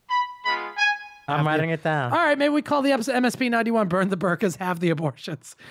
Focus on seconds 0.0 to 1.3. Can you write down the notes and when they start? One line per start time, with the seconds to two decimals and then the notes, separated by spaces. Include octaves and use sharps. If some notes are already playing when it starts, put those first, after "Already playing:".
0.10 B5
0.44 G#3 B3 F4 B5
0.78 G#5